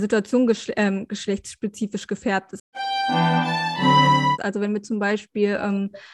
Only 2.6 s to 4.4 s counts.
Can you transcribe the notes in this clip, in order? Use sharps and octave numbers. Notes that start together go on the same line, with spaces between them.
G5
E3 B3 D4
A5
D3 F#3 C4 B5